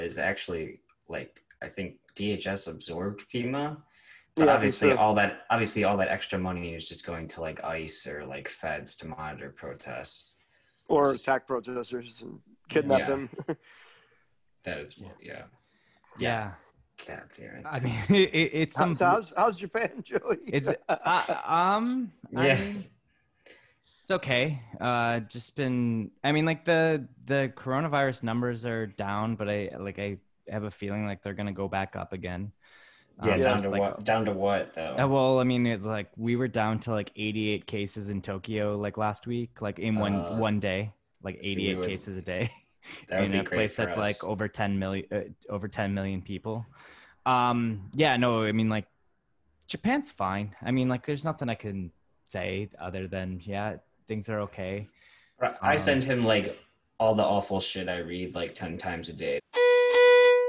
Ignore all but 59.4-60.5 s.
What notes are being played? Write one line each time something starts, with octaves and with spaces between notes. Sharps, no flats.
B4
B4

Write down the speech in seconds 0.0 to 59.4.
is actually like I think DHS absorbed FEMA. But Yeah, obviously so. all that obviously all that extra money is just going to like ICE or like feds to monitor protests. or It's just- attack protesters and kidnap Yeah. them. That is yeah. Yeah. God damn it. I mean, it, it, it's some. so how's, how's Japan, Joey? It's uh, um. I Yeah. mean, it's okay. Uh, just been. I mean, like the the coronavirus numbers are down, but I like I have a feeling like they're gonna go back up again. yeah, Um, down to like- what down to what though? Uh, well, I mean, it's like we were down to like 88 cases in Tokyo like last week, like in one Uh, one day, like see, we 88 would- cases a day that would in a place that's us. like over 10 million, uh, over 10 million people. Um, yeah, no, I mean, like Japan's fine. I mean, like there's nothing I can say other than yeah, things are okay. I Um, send him like all the awful shit I read like ten times a day,